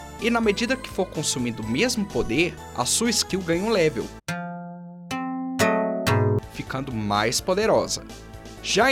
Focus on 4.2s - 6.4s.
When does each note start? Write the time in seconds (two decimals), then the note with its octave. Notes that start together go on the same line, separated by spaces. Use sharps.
4.28 F3
5.11 C4
5.59 F#3 A3 D#5
6.07 G#2 B2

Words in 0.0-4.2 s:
e na medida que for consumindo o mesmo poder, a sua skill ganha um level,